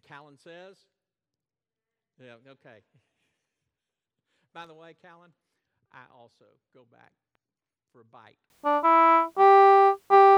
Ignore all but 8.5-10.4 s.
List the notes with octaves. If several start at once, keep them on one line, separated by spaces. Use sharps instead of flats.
D4
E4
G4
G4